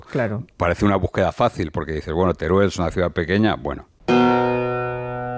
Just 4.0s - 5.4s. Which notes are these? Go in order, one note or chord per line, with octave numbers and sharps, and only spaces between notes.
B2 A#4 C5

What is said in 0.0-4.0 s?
Claro. Parece una búsqueda fácil porque dices, bueno, Teruel es una ciudad pequeña, bueno.